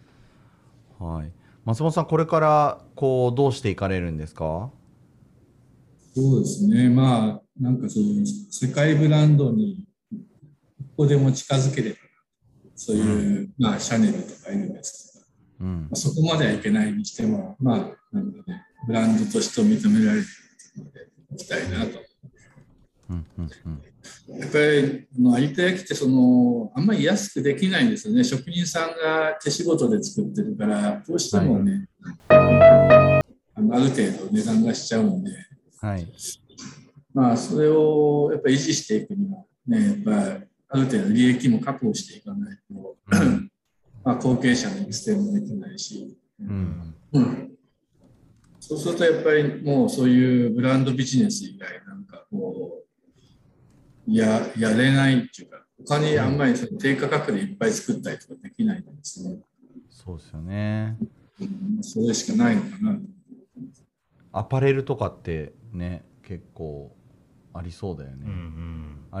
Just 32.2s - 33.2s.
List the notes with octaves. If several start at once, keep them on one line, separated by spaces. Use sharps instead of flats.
F#1 D#5
F#1
E5
F#1
F#1 D#5